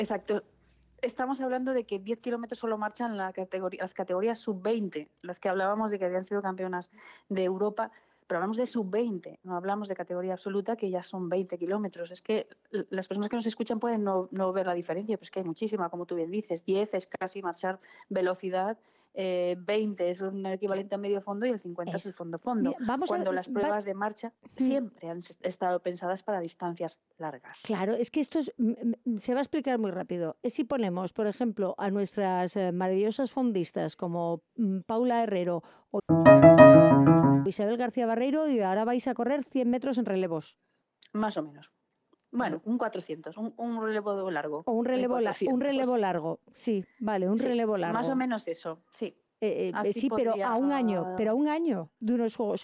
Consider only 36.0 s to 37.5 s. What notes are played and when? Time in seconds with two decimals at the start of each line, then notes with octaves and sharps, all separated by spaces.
36.09 E3
36.25 C#3 D#5
36.42 E3 E5
36.58 C#3 D#5
36.74 E3
36.90 C#3
37.07 E3
37.23 C#3